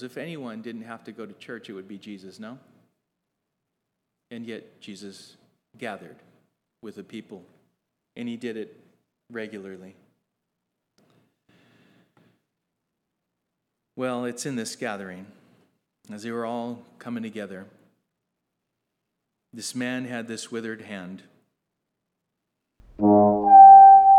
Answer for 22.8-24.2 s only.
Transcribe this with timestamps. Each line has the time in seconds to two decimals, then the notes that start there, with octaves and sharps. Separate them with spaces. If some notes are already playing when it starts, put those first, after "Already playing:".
23.01 G#2
23.46 G5